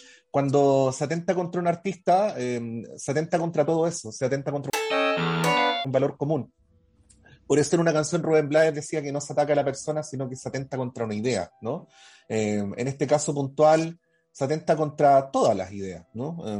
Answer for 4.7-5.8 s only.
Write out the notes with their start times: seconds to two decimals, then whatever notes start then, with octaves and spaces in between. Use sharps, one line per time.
4.73 A4 G#5
4.91 C#4 D#5 G5 E6
5.17 E2 F6
5.44 B3 D4 B4 C#5
5.59 F5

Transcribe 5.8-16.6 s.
un valor común. Por eso en una canción Rubén Blades decía que no se ataca a la persona, sino que se atenta contra una idea, ¿no? Em, en este caso puntual, se atenta contra todas las ideas, ¿no?